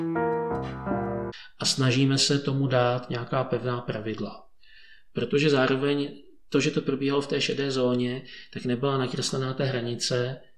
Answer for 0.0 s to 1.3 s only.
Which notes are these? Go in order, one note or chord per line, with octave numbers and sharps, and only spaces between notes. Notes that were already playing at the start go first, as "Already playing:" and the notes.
Already playing: E3
A#3 F4 A#4
C2
A#2 G3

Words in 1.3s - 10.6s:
a snažíme se tomu dát nějaká pevná pravidla. Protože zároveň to, že to probíhalo v té šedé zóně, tak nebyla nakreslená ta hranice,